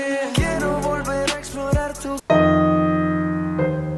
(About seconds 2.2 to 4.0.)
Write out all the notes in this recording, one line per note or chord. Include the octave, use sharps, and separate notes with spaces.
F2 D#3 D#5
D#2 D#3 C5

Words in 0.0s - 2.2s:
Quiero volver a explorar tu